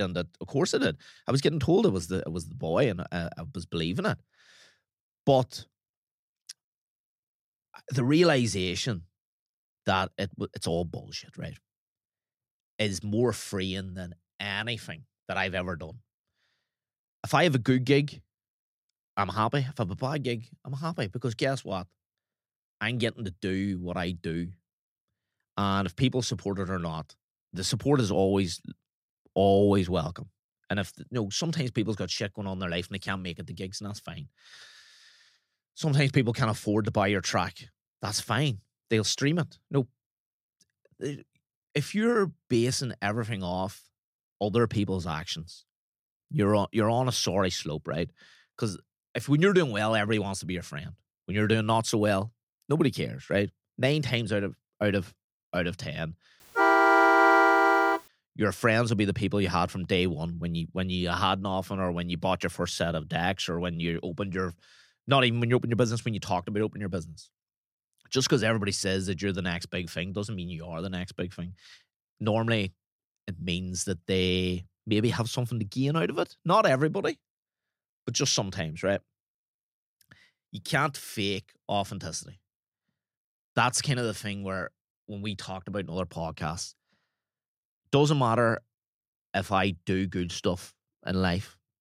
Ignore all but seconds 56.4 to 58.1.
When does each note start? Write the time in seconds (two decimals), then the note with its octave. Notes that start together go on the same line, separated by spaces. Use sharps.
56.56 E4 G4 A#4